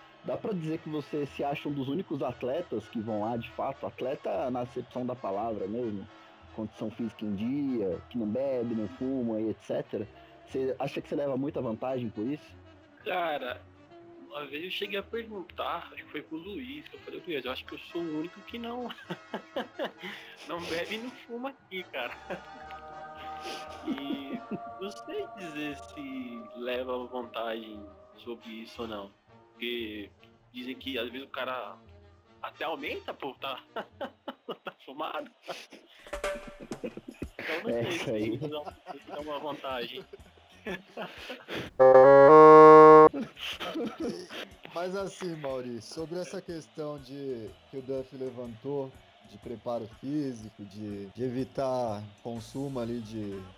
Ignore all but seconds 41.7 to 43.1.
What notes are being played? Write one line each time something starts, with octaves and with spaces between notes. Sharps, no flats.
C3
C3
C#3
D#3